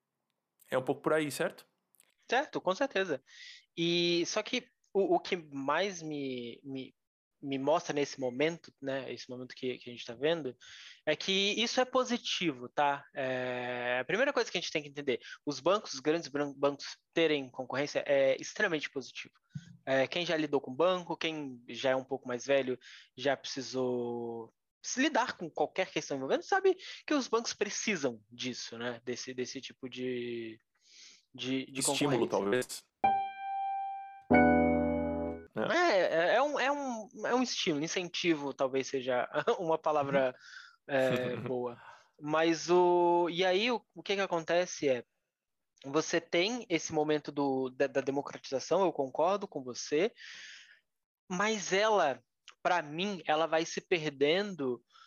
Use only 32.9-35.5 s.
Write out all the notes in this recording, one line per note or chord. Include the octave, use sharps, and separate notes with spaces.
G5
E2 B3 D4 F#5 F#6 C#7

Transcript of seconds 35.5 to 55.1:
Né? É, é, é, um, é, um, é um estímulo, incentivo talvez seja uma palavra é, boa. Mas o. E aí o, o que, que acontece é. Você tem esse momento do, da, da democratização, eu concordo com você, mas ela, para mim, ela vai se perdendo